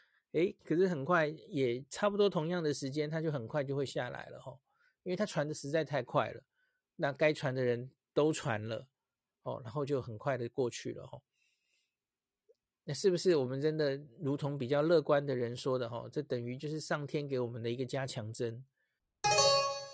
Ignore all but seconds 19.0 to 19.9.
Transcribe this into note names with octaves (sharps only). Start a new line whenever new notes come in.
G#4
D#5
C#5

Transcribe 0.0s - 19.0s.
诶，可是很快也差不多同样的时间，它就很快就会下来了，哈，因为它传的实在太快了，那该传的人。都传了哦，然后就很快的过去了哈。那是不是我们真的如同比较乐观的人说的哈？这等于就是上天给我们的一个加强针，